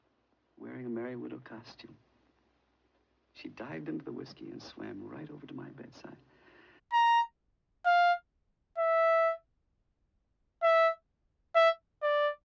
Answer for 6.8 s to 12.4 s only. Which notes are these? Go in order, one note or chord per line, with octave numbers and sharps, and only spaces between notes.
A#5
F5
E5
E5
E5
D5